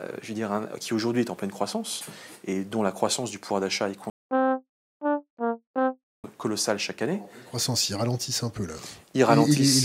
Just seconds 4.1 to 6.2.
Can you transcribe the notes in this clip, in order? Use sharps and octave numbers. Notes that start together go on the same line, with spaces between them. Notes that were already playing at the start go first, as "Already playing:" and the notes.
C4
D4
A#3
C4